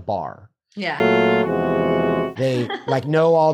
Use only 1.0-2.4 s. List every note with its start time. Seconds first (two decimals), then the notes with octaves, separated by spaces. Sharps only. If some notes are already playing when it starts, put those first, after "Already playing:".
Already playing: A#2 F#3 A3 F4
1.44 E2 C3 F3 G#3 F#4